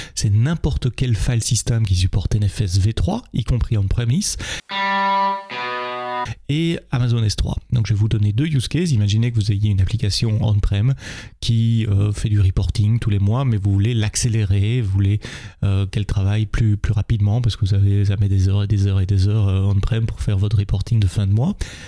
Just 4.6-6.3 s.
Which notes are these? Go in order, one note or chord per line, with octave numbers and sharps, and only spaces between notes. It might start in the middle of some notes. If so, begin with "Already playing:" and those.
G3
B2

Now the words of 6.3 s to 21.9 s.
et Amazon S3. Donc je vais vous donner deux use cases. Imaginez que vous ayez une application on-prem qui euh, fait du reporting tous les mois, mais vous voulez l'accélérer, vous voulez euh, qu'elle travaille plus, plus rapidement parce que vous avez jamais des heures et des heures et des heures euh, on-prem pour faire votre reporting de fin de mois.